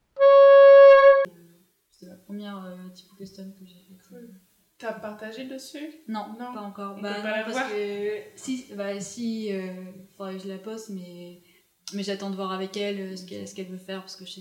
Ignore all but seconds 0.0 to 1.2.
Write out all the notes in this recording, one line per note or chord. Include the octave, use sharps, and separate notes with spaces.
C#5